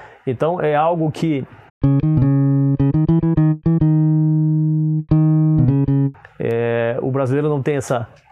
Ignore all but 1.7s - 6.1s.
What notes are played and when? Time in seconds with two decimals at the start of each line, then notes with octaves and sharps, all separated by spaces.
1.84 C#3
2.03 D#3
2.17 B2
2.22 C#3
2.80 C#3
2.94 D#3
3.09 E3
3.23 E3
3.37 D#3
3.66 E3
3.81 D#3
5.11 D#3
5.58 B2
5.68 C#3
5.88 C#3